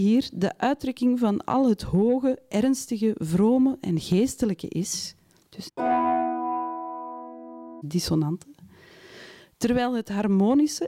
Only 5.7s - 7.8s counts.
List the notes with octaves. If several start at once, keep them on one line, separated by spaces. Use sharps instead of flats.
B3 E4 F#5 D#6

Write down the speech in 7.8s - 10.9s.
dissonante. Terwijl het harmonische